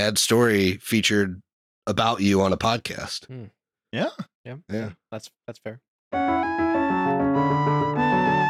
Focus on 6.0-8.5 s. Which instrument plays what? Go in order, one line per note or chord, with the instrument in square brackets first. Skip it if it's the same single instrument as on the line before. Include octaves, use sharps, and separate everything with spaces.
[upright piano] C#4 [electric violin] F#5
[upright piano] E4
[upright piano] E4 [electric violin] G#5
[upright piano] E4
[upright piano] C#4 [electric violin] A5
[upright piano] F#3
C#3
C#4
[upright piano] D3 [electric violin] B5
[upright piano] D3
D3
D3
[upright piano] B3 [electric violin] A5
[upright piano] F#3
D3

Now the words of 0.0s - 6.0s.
bad story featured about you on a podcast. Hmm. Yeah. Yeah. Yeah. That's that's fair.